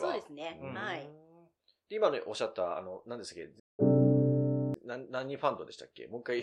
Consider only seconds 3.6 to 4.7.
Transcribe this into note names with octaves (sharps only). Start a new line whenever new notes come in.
C3 G3 D4 A4